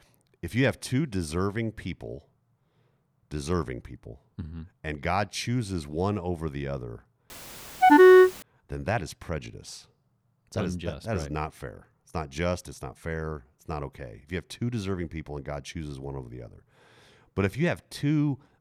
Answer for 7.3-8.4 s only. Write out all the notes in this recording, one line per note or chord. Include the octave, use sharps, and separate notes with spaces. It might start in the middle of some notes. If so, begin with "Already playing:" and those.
F#5
D4
F#4